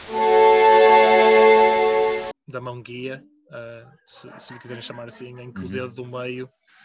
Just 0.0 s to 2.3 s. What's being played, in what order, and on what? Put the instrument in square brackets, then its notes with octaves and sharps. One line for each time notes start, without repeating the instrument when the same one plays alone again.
[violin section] A3 F#4 A4 C#5 A5 C7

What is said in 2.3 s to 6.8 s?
da mão guia, ah, se, se lhe quiserem chamar assim, em que o Uhum. dedo do meio